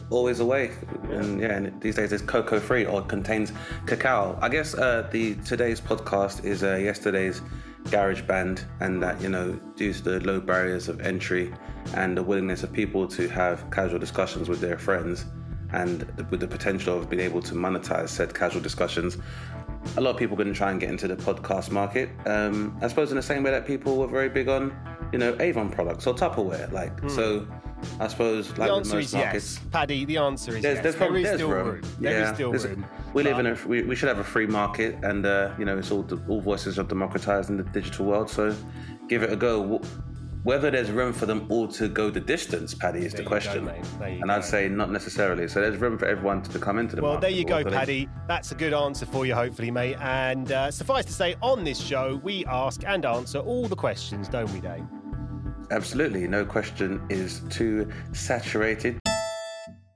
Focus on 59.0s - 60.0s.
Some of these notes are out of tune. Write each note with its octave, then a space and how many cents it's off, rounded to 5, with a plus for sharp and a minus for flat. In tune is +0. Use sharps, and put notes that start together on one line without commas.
E5 +0 A5 +0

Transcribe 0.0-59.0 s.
always a way, and yeah, and these days it's cocoa free or contains cacao. I guess uh, the today's podcast is uh, yesterday's garage band, and that you know, due to the low barriers of entry and the willingness of people to have casual discussions with their friends, and the, with the potential of being able to monetize said casual discussions. A lot of people are going to try and get into the podcast market. Um, I suppose in the same way that people were very big on, you know, Avon products or Tupperware. Like, so I suppose like the answer most is markets, yes. Paddy, the answer is there's, yes. there's there there's still room. room. There is Yeah, still room. We live in a we, we should have a free market, and uh, you know it's all all voices are democratized in the digital world. So give it a go. Wh- Whether there's room for them all to go the distance, Paddy, is There the go, question. you and go. I'd say not necessarily. So there's room for everyone to come into the Well, market. there you go, Paddy. That's a good answer for you, hopefully, mate. And uh, suffice to say, on this show, we ask and answer all the questions, don't we, Dane? Absolutely. No question is too saturated,